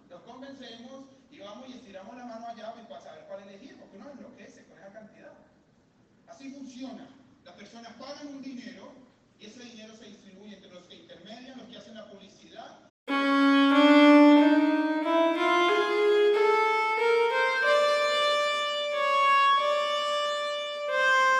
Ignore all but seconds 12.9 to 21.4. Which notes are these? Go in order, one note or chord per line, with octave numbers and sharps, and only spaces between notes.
C#4
D4
D#4
E4
F4
G#4
A4
A#4
C5
D5
C#5
D5
C5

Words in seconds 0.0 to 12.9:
los convencemos y vamos y estiramos la mano allá pues, para saber cuál elegir, porque uno enloquece con esa cantidad. Así funciona. Las personas pagan un dinero y ese dinero se distribuye entre los que intermedian, los que hacen la publicidad